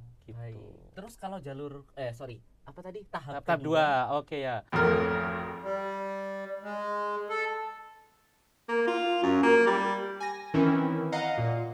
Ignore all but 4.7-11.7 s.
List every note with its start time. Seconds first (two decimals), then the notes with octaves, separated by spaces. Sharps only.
4.72 G#1 F2 A2 A#4
5.64 G3
6.63 G#3
7.30 A4
8.69 A#3
8.87 F4
9.23 F#2
9.43 A#3
9.67 G3
10.20 G#5 A#6
10.54 D#3 E3 C4 C#4 E4
11.12 D#5 F5 F#5 A#5
11.38 A#2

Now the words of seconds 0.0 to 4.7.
Gitu. Baik. Terus kalau jalur eh sorry, apa tadi? Tahap Tahap, tahap kedua. dua, oke ya.